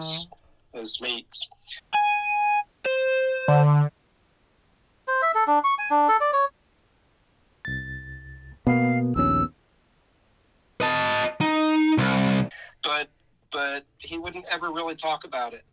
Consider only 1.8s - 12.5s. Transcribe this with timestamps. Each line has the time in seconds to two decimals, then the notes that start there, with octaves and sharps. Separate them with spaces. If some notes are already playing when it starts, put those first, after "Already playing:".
1.94 G#5
2.85 C5
3.48 D3
5.08 C5
5.22 E5
5.35 A4
5.47 D4
5.64 C#6
5.79 G#5
5.90 D4
6.09 A4
6.21 D5
6.33 C#5
7.65 C2 A6
8.67 B2 A#3 B3 F5
9.16 A#1 D#2 C#4 E6
10.81 D#5 A5
11.41 D#4
11.98 C2